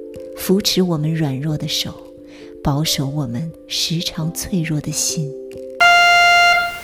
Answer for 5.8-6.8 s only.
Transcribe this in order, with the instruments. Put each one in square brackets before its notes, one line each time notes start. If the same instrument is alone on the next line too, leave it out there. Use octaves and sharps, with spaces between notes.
[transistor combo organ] F5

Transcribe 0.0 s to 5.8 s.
扶持我们软弱的手，保守我们时常脆弱的心，